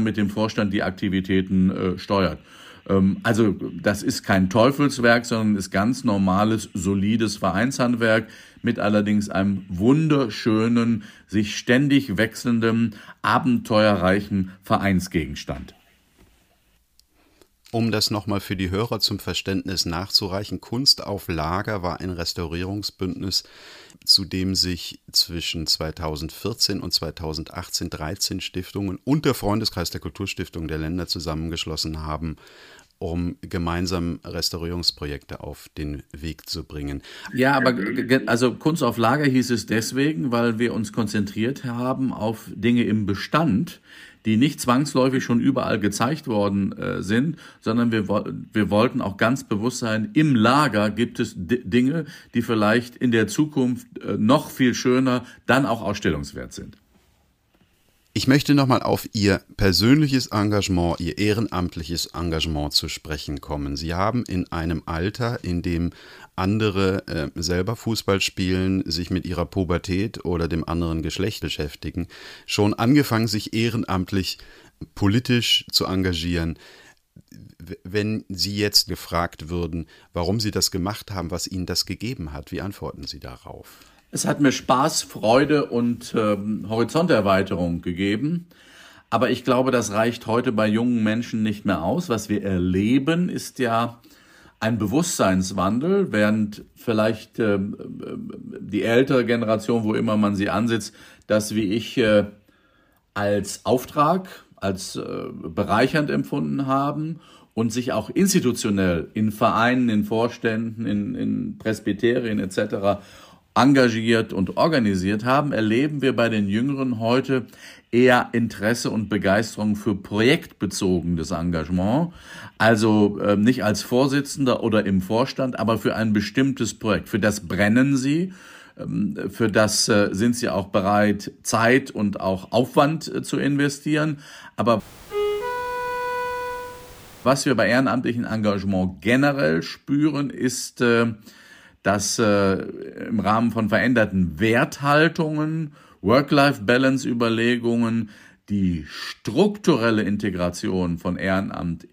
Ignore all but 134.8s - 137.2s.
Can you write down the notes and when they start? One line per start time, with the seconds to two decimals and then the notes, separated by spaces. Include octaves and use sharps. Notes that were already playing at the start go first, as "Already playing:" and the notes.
135.11 G#4
135.43 B4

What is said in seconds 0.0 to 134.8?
mit dem Vorstand die Aktivitäten äh, steuert. Ähm, also das ist kein Teufelswerk, sondern ist ganz normales, solides Vereinshandwerk mit allerdings einem wunderschönen, sich ständig wechselnden, abenteuerreichen Vereinsgegenstand. Um das nochmal für die Hörer zum Verständnis nachzureichen, Kunst auf Lager war ein Restaurierungsbündnis, zu dem sich zwischen 2014 und 2018 13 Stiftungen und der Freundeskreis der Kulturstiftung der Länder zusammengeschlossen haben, um gemeinsam Restaurierungsprojekte auf den Weg zu bringen. Ja, aber also Kunst auf Lager hieß es deswegen, weil wir uns konzentriert haben auf Dinge im Bestand, die nicht zwangsläufig schon überall gezeigt worden äh, sind, sondern wir, wir wollten auch ganz bewusst sein, im Lager gibt es Dinge, die vielleicht in der Zukunft äh, noch viel schöner, dann auch ausstellungswert sind. Ich möchte nochmal auf Ihr persönliches Engagement, Ihr ehrenamtliches Engagement zu sprechen kommen. Sie haben in einem Alter, in dem andere äh, selber Fußball spielen, sich mit ihrer Pubertät oder dem anderen Geschlecht beschäftigen, schon angefangen, sich ehrenamtlich politisch zu engagieren. Wenn Sie jetzt gefragt würden, warum Sie das gemacht haben, was Ihnen das gegeben hat, wie antworten Sie darauf? Es hat mir Spaß, Freude und ähm, Horizonterweiterung gegeben. Aber ich glaube, das reicht heute bei jungen Menschen nicht mehr aus. Was wir erleben, ist ja ein Bewusstseinswandel, während vielleicht äh, die ältere Generation, wo immer man sie ansitzt, das wie ich äh, als Auftrag, als äh, bereichernd empfunden haben und sich auch institutionell in Vereinen, in Vorständen, in, in Presbyterien etc engagiert und organisiert haben, erleben wir bei den Jüngeren heute eher Interesse und Begeisterung für projektbezogenes Engagement, also äh, nicht als Vorsitzender oder im Vorstand, aber für ein bestimmtes Projekt. Für das brennen sie, ähm, für das äh, sind sie auch bereit, Zeit und auch Aufwand äh, zu investieren. Aber